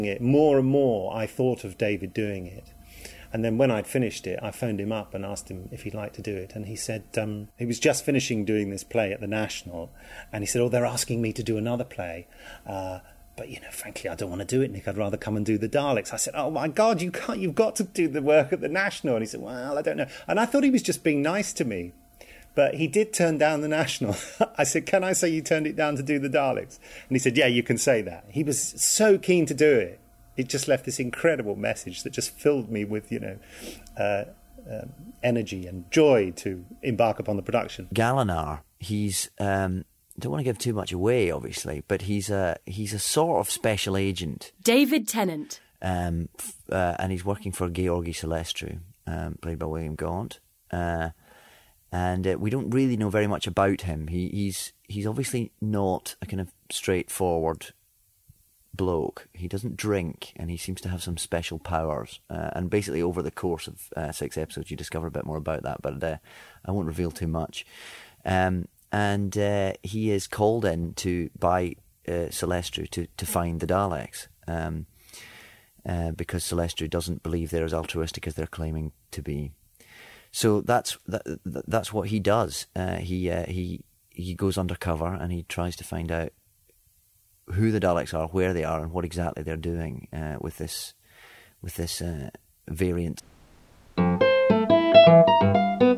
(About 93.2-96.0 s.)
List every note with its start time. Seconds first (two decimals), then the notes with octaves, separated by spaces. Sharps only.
93.98 F2
94.21 C5
94.50 A3
94.70 E4
94.94 E5
95.06 E3
95.27 A#5
95.41 G2
95.54 F5
95.80 B3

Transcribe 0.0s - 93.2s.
it, more and more I thought of David doing it. And then when I'd finished it, I phoned him up and asked him if he'd like to do it. And he said um, he was just finishing doing this play at the National. And he said, Oh, they're asking me to do another play. Uh, but you know, frankly, I don't want to do it, Nick. I'd rather come and do the Daleks. I said, "Oh my God, you can't! You've got to do the work at the National." And he said, "Well, I don't know." And I thought he was just being nice to me, but he did turn down the National. I said, "Can I say you turned it down to do the Daleks?" And he said, "Yeah, you can say that." He was so keen to do it. It just left this incredible message that just filled me with, you know, uh, um, energy and joy to embark upon the production. Galanar, he's um, don't want to give too much away, obviously, but he's a he's a sort of special agent, David Tennant. um, f- uh, and he's working for Georgi Celestru, um, played by William Gaunt. Uh, and uh, we don't really know very much about him. He, he's he's obviously not a kind of straightforward bloke. He doesn't drink, and he seems to have some special powers. Uh, and basically, over the course of uh, six episodes, you discover a bit more about that. But uh, I won't reveal too much. Um, and uh, he is called in to by uh, Celestru to to find the Daleks. Um, because Celestru doesn't believe they're as altruistic as they're claiming to be. So that's that, that- that's what he does. Uh, he uh, he he goes undercover and he tries to find out who the Daleks are, where they are, and what exactly they're doing uh, with this with this uh, variant